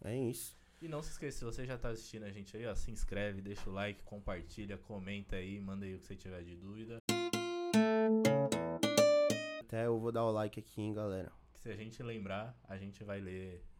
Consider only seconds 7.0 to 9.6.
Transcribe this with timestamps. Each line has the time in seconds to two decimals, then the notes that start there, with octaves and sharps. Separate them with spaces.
7.09 F4
7.33 F4
7.74 A3
8.25 C#3
8.52 E2
8.83 D4
8.97 D5
9.30 D#5